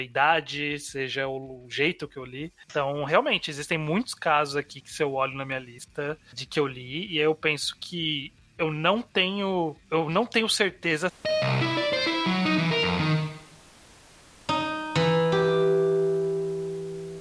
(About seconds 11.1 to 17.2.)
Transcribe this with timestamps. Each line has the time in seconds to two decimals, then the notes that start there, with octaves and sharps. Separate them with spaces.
11.26 D#5
11.42 C2
11.61 E4
11.77 D5
11.93 C5
12.06 E4
12.26 F#3
12.45 D#4
12.58 E3
12.71 A#4
12.84 F2
12.99 D#3
14.49 D#4
14.95 E3
15.32 G4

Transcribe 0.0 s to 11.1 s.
idade, seja o jeito que eu li. Então, realmente, existem muitos casos aqui que se eu olho na minha lista de que eu li e eu penso que eu não tenho eu não tenho certeza